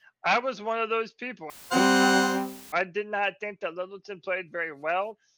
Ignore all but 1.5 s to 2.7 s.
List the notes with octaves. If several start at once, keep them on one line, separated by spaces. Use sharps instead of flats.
G3 C4 C5 F#5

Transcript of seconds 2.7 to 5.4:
I did not think that Littleton played very well.